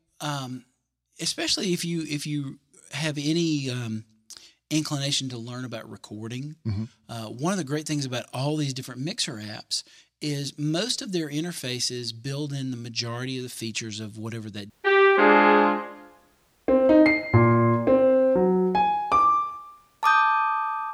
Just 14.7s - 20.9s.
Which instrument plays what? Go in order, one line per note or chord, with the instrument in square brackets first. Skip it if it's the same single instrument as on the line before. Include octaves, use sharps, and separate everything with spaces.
[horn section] G4
G#3 D4 F4 G#4 C5
[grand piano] C4
D#4
C7
A#2
C4
F#3
G#5
D6
[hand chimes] A5 D6 D#6 G6